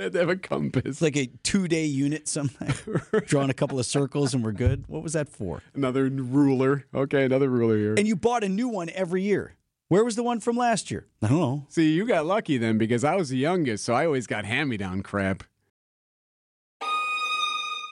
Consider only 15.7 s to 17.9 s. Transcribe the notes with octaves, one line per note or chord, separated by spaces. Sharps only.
D#6